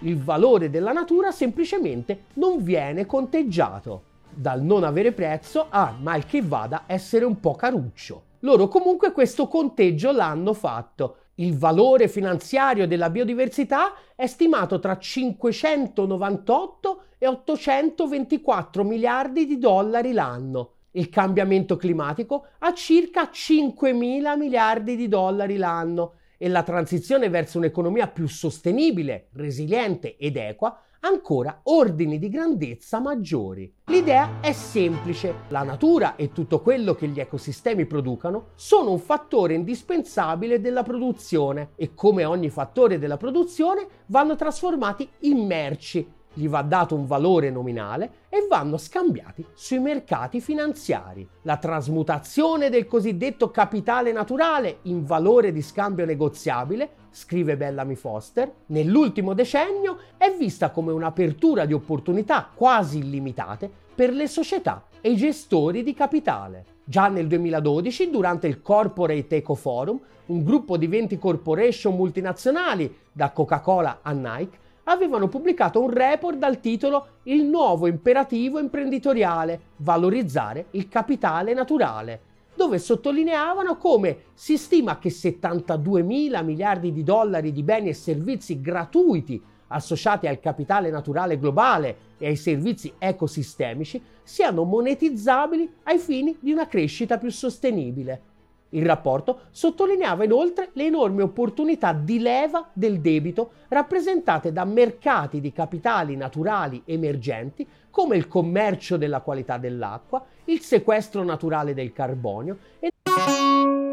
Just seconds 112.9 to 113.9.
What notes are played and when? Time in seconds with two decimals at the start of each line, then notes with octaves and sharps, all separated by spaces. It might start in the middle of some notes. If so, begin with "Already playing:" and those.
113.06 F#4
113.17 F#3
113.27 C#4